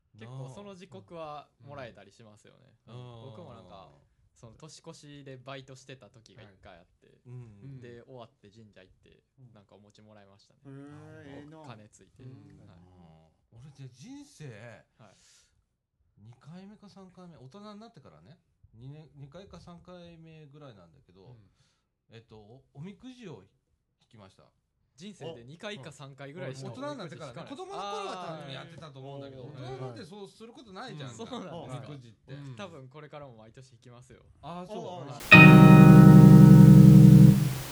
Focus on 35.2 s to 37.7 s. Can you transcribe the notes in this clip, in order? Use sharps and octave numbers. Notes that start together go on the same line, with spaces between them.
C2 D#3 F#3 D#5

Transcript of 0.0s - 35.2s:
結構その時刻はもらえたりしますよね、うん。僕もなんかその年越しでバイトしてた時が一回あって、うんで終わって神社行ってうん。なんかお餅もらいましたね、金ついて、うん。はい。俺ね人生はい。2回目か3回目大人になってからね 2, 年2回か3回目ぐらいなんだけど、うん。えっとおおみくじを引きました 人生で2回か3回ぐらいしか大人になってからね。子供の頃は多分やってたと思うんだけど大人になってそうすることないじゃんか、そうなんおですくじって、うん。多分これからも毎年引きますよ。ああそう。